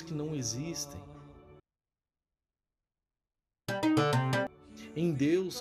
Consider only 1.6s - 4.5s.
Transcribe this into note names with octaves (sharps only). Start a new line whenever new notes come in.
G3
D#4
D3
C3
G3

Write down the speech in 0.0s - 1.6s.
que não existem